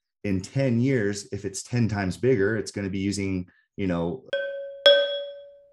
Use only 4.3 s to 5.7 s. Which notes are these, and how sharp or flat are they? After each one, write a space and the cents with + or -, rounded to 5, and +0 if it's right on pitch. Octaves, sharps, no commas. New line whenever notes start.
C#5 +5
C#5 +40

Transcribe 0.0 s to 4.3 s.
in 10 years if it's 10 times bigger it's going to be using you know,